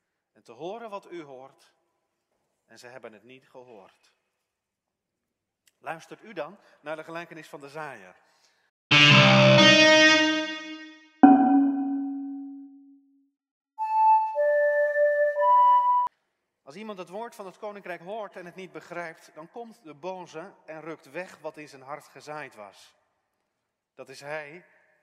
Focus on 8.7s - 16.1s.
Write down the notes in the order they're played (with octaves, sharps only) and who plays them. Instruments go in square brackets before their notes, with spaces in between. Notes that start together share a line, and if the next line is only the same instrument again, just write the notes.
[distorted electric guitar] D3
C2
D#4
[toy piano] C#4
[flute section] A5
D5
B5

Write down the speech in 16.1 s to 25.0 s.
Als iemand het woord van het koninkrijk hoort en het niet begrijpt, dan komt de boze en rukt weg wat in zijn hart gezaaid was. Dat is hij